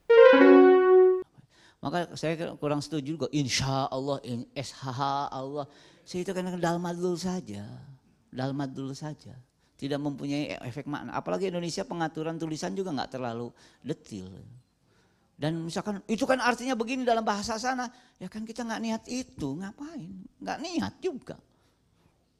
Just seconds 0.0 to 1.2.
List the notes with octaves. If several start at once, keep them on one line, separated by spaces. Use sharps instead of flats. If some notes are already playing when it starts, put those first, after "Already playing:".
A#4
C5
B4
C#4
F#4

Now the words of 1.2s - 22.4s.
Maka saya kurang setuju juga insya Allah, SHH Allah. Saya itu kan dal madlul saja. Dal madlul saja. Tidak mempunyai efek makna. Apalagi Indonesia pengaturan tulisan juga nggak terlalu detil. Dan misalkan itu kan artinya begini dalam bahasa sana, ya kan kita nggak niat itu, ngapain? Nggak niat juga.